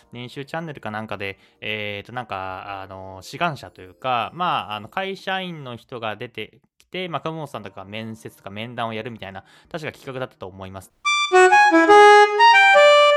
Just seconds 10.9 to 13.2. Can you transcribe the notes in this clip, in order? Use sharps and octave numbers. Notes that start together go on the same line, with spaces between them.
D6
F#4
G#5
E4
G#4
A#5
G5
D5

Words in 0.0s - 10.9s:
練習チャンネルかなんかで、えっ、ー、と、なんか、あの、志願者というか、まあ、あの、会社員の人が出て、まあ、鴨本さんとか面接とか面談をやるみたいな、確か企画だったと思います。